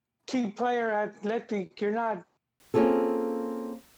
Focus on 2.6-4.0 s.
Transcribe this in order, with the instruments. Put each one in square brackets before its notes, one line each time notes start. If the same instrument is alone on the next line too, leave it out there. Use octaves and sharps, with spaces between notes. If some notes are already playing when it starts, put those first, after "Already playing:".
[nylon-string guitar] A#3 C4 C#4 F4 G#4 A4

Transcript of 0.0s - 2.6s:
key player at Athletic, you're not